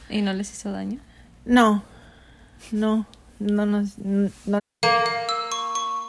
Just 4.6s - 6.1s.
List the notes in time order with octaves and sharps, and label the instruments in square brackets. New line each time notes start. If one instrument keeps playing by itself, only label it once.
[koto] A#3 [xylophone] F5
[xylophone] F5
E6
C#6
C#6